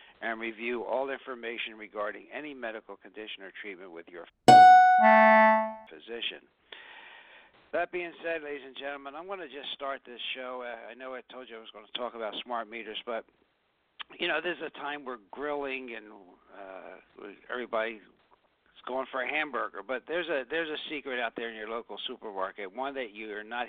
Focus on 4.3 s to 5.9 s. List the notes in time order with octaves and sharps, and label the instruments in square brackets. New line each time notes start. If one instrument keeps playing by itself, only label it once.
[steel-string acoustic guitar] F#5
[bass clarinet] A3